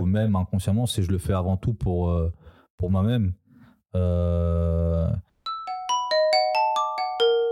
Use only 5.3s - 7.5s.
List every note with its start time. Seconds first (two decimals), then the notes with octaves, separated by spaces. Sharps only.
5.46 E6
5.67 F#5
5.89 B5
6.11 D#5
6.33 F#5
6.55 A5
6.76 D6
6.98 F#5
7.20 A#4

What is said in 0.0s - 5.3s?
ou même inconsciemment, c'est je le fais avant tout pour, pour moi-même. Euh,